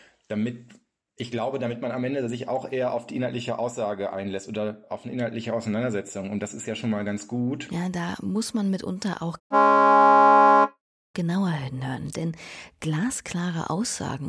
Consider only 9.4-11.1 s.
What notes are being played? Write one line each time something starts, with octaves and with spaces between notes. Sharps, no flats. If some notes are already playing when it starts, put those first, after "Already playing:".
G#3 C#4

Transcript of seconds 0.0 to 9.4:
Damit, ich glaube, damit man am Ende sich auch eher auf die inhaltliche Aussage einlässt oder auf eine inhaltliche Auseinandersetzung. Und das ist ja schon mal ganz gut. Ja, da muss man mitunter auch